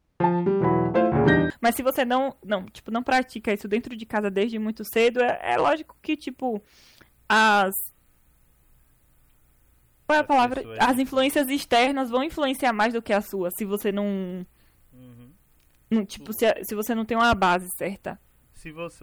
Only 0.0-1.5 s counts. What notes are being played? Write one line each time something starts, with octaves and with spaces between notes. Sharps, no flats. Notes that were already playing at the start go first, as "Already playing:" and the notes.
F3 A5
G3
E1 E3 F#3 B5
A3 E4 F4 C5 F5
D2 A#2 C#3
E2 G3 D4 D#4 G6 A#6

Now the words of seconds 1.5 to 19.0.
Mas se você não, não, tipo, não pratica isso dentro de casa desde muito cedo, é, é lógico que, tipo, as. Qual é a palavra? As influências externas vão influenciar mais do que a sua, se você não. Uhum. não, tipo, se, se você não tem uma base certa. Se você.